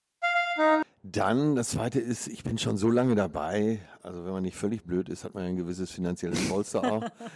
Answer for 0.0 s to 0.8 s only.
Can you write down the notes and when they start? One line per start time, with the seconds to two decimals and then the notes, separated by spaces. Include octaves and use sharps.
0.23 F5
0.35 F5
0.58 D#4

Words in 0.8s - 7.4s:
Dann, das zweite ist, ich bin schon so lange dabei. Also wenn man nicht völlig blöd ist, hat man ein gewisses finanzielles Polster auch.